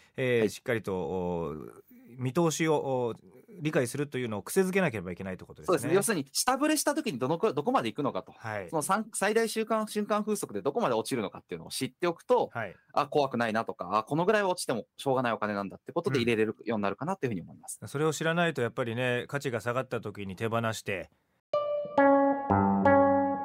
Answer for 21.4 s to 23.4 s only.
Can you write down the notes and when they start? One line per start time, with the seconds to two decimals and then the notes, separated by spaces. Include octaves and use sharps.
21.53 D5
21.98 C#4
22.50 G2
22.85 C#4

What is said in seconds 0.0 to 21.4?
えーはいしっかりと、お見通しをお理解するというのを癖づけなければいけないということですね。そうですね。要するに、下振れした時にどのくらい、どこまで行くのかと。はいそ。の最最大瞬間、瞬間風速でどこまで落ちるのかっていうのを知っておくと、はい。あ、怖くないなとか、あ、このぐらいは落ちてもしょうがないお金なんだってことで入れれるようになるかなっていうふうに思います。それを知らないとやっぱりね価値が下がった時に手放して